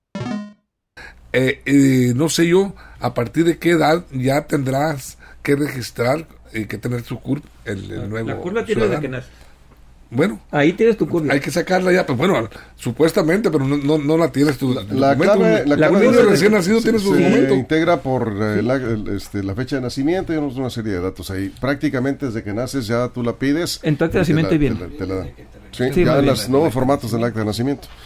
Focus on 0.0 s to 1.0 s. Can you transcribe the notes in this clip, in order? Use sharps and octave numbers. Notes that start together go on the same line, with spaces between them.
G3
B2
B3
G#3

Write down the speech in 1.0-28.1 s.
Eh, eh, no sé yo, a partir de qué edad ya tendrás que registrar y que tener su CURP, el, nuevo. La curva tiene desde que nace. Bueno. Ahí tienes tu curva. Hay que sacarla ya, pues bueno, supuestamente, pero no, no, la tienes tu, la Clave, la, de recién nacido tiene su documento. Se integra por eh, la, este, la, fecha de nacimiento y una serie de datos ahí. Prácticamente desde que naces ya tú la pides. En tu acta de nacimiento y bien. Te la, dan. Sí, Sí, ya en los nuevos formatos del acta de nacimiento.